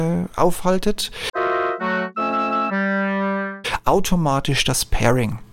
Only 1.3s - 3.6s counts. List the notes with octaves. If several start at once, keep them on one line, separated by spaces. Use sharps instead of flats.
F4 F#4 A#4 C5 D#5 E5
F#3 A3 F#4
F2 A3 C#4 E6
G3